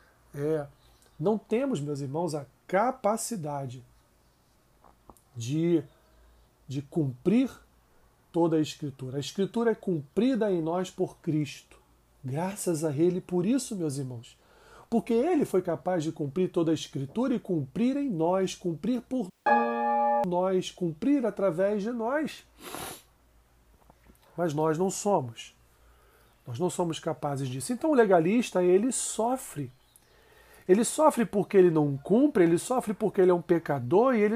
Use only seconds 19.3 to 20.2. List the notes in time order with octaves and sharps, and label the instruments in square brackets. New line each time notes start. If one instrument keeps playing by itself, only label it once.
[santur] A#3 D5 G#5